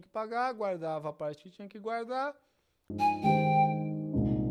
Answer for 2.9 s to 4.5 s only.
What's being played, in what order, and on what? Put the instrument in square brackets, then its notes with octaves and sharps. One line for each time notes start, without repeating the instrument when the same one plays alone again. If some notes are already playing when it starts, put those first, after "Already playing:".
Already playing: [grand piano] G2 F3 G#3 D#4
[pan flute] G#5
[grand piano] D#3 G#3 D#4 G4 C5 [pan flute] G5
[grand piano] C2 A#2 G#3 D#4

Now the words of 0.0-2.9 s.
que pagar, guardava a parte que tinha que guardar,